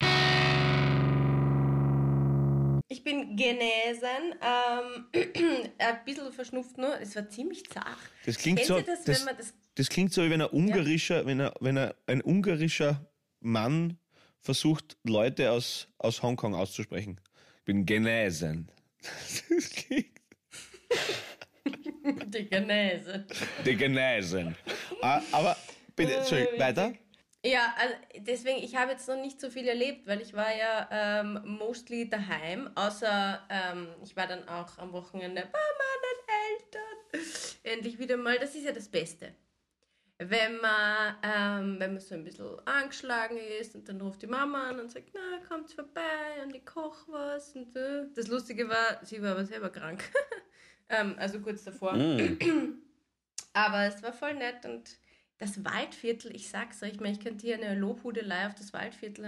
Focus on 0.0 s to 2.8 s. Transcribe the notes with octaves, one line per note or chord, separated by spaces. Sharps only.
C#2 F#4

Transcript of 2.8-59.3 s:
Ich bin genesen. Ähm, ein bisschen verschnupft nur. Es war ziemlich zart. Das klingt Kennt so, das, das, wenn man das das klingt so, wie wenn ein ungarischer, wenn, er, wenn er, ein ungarischer Mann versucht, Leute aus, aus Hongkong auszusprechen. Ich bin genesen. Das klingt die Genese. die genesen. Ah, aber bitte, Entschuldigung, weiter. Ja, also deswegen, ich habe jetzt noch nicht so viel erlebt, weil ich war ja ähm, mostly daheim, außer ähm, ich war dann auch am Wochenende bei meinen Eltern. Endlich wieder mal, das ist ja das Beste. Wenn man, ähm, wenn man so ein bisschen angeschlagen ist und dann ruft die Mama an und sagt, na, kommt vorbei und ich koche was und so. Das Lustige war, sie war aber selber krank. ähm, also kurz davor. Aber es war voll nett und das Waldviertel, ich sag's euch, ich meine, ich könnte hier eine Lobhudelei auf das Waldviertel